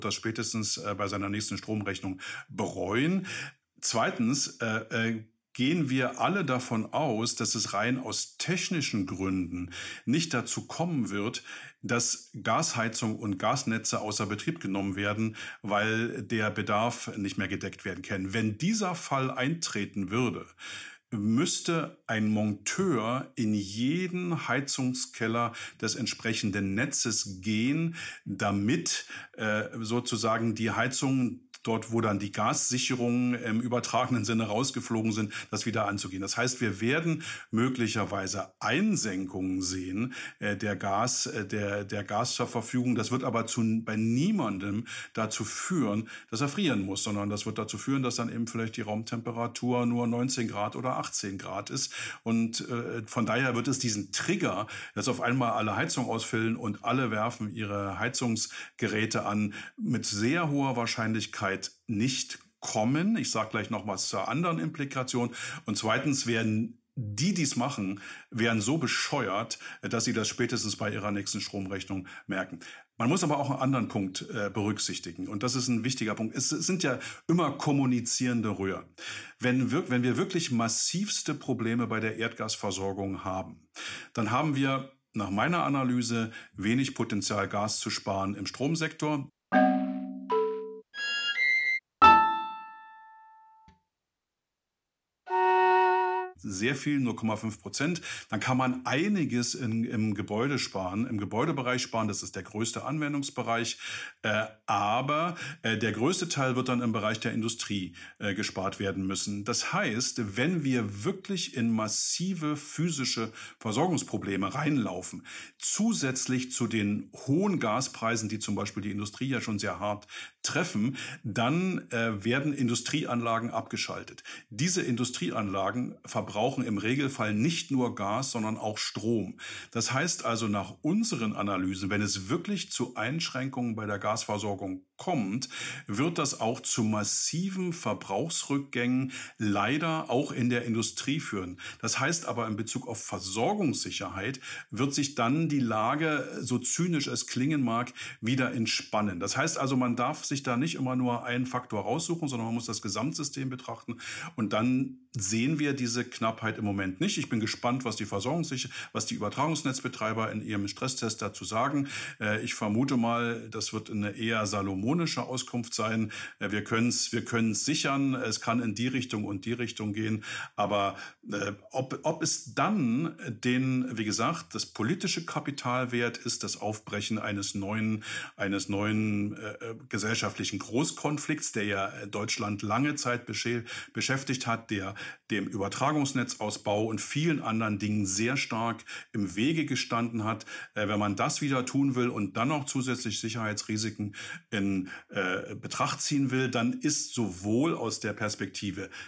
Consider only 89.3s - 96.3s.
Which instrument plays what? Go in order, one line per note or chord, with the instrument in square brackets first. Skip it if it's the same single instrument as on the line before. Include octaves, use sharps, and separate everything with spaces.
[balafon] G3 B3 C4 D#5 F#5
A4 B5
[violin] F6 G#6
B6 C7
[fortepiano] A5 E6
[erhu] F#4 [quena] A#5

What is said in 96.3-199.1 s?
Sehr viel, 0,5 Prozent. Dann kann man einiges in, im Gebäude sparen, im Gebäudebereich sparen. Das ist der größte Anwendungsbereich. Äh, aber äh, der größte Teil wird dann im Bereich der Industrie äh, gespart werden müssen. Das heißt, wenn wir wirklich in massive physische Versorgungsprobleme reinlaufen, zusätzlich zu den hohen Gaspreisen, die zum Beispiel die Industrie ja schon sehr hart treffen, dann äh, werden Industrieanlagen abgeschaltet. Diese Industrieanlagen verbrauchen im Regelfall nicht nur Gas, sondern auch Strom. Das heißt also nach unseren Analysen, wenn es wirklich zu Einschränkungen bei der Gasversorgung kommt, wird das auch zu massiven Verbrauchsrückgängen leider auch in der Industrie führen. Das heißt aber in Bezug auf Versorgungssicherheit wird sich dann die Lage, so zynisch es klingen mag, wieder entspannen. Das heißt also, man darf sich da nicht immer nur einen Faktor raussuchen, sondern man muss das Gesamtsystem betrachten und dann sehen wir diese Knappheit im Moment nicht. Ich bin gespannt, was die Versorgungssicherheit, was die Übertragungsnetzbetreiber in ihrem Stresstest dazu sagen. Äh, ich vermute mal, das wird eine eher Salomon harmonische Auskunft sein. Äh, wir können es wir können's sichern, es kann in die Richtung und die Richtung gehen. Aber äh, ob, ob es dann den, wie gesagt, das politische Kapitalwert ist das Aufbrechen eines neuen, eines neuen äh, äh gesellschaftlichen Großkonflikts, der ja Deutschland lange Zeit beschäftigt hat, der dem Übertragungsnetzausbau und vielen anderen Dingen sehr stark im Wege gestanden hat. Äh, wenn man das wieder tun will und dann noch zusätzlich Sicherheitsrisiken in äh, Betracht ziehen will, dann ist sowohl aus der Perspektive,